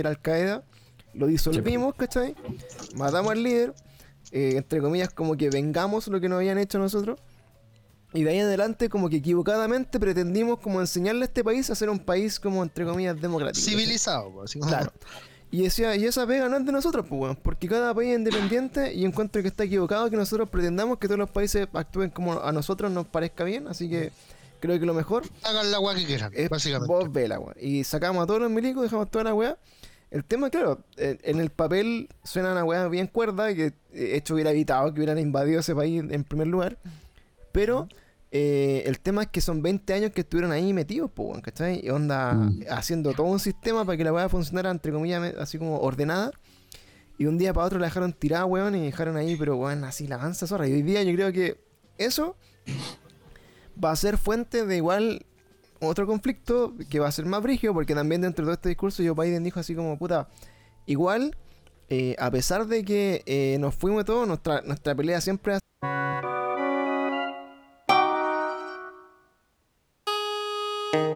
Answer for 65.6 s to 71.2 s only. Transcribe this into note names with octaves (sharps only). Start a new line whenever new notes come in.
C#3 F#4 B4 C#5
B3 F#4 D5
C#4 B5
F#4 D#5
F5
D#4 F#4 E5 G5 D6
G#4
D#3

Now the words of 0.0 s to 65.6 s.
era Al Qaeda, lo disolvimos, ¿cachai? Matamos al líder, eh, entre comillas, como que vengamos lo que nos habían hecho nosotros. Y de ahí en adelante, como que equivocadamente pretendimos como enseñarle a este país a ser un país como, entre comillas, democrático. Civilizado, pues, así como- Claro. Y decía, y esa pega no es de nosotros, pues, weón, porque cada país es independiente y encuentro que está equivocado que nosotros pretendamos que todos los países actúen como a nosotros nos parezca bien, así que creo que lo mejor Hagan la weá que quieran, es básicamente. vos vela, weón. Y sacamos a todos los milicos, dejamos toda la weá. El tema, claro, en el papel suena una weá bien cuerda, que eh, hecho hubiera evitado que hubieran invadido ese país en primer lugar. Pero eh, el tema es que son 20 años que estuvieron ahí metidos, pues, ¿cachai? Y onda Mm. haciendo todo un sistema para que la weá funcionara, entre comillas, así como ordenada. Y un día para otro la dejaron tirada, weón, y dejaron ahí, pero weón, así la avanza zorra. Y hoy día yo creo que eso va a ser fuente de igual otro conflicto que va a ser más brígido, porque también dentro de todo este discurso Joe Biden dijo así como, puta, igual, eh, a pesar de que eh, nos fuimos todos, nuestra, nuestra pelea siempre va a